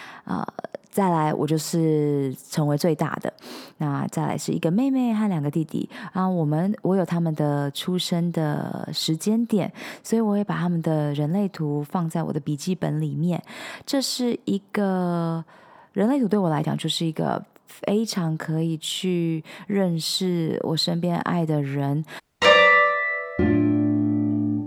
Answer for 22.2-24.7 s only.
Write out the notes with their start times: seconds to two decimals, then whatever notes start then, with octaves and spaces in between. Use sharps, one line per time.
22.42 B4 C5 D5 E5 A#5
23.39 A2 D4 F4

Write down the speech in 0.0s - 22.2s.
呃，再来我就是成为最大的，那再来是一个妹妹和两个弟弟啊。我们我有他们的出生的时间点，所以我会把他们的人类图放在我的笔记本里面。这是一个人类图对我来讲就是一个。非常可以去认识我身边爱的人，